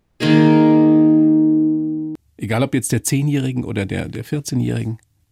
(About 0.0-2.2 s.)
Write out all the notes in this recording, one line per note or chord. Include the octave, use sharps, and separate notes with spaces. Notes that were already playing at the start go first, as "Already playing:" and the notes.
D#3 A#3 D#4 G#4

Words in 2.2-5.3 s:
Egal ob jetzt der Zehnjährigen oder der, der 14-Jährigen.